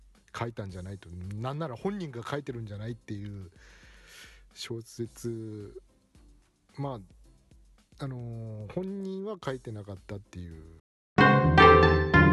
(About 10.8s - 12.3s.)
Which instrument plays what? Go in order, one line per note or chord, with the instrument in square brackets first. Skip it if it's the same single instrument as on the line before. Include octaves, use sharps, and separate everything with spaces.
[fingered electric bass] C#3 G#3 [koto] F#4 C5
[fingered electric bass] E2 D#3
[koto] G4 A4 C5
A5
[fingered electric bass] E2 D3 F#3 [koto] F4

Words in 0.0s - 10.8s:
書いたんじゃないと、なんなら本人が書いてるんじゃないっていう小説、まあ、あの、本人は書いてなかったっていう